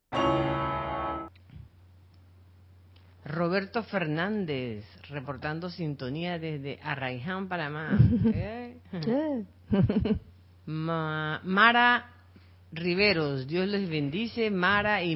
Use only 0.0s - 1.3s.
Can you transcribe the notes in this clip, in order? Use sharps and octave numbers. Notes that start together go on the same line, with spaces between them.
D#1 C#2 A2 C#5 D#5 F7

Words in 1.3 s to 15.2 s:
Roberto Fernández, reportando sintonía desde Arraiján, Panamá. ¿Eh? Mara Riveros, Dios les bendice. Mara y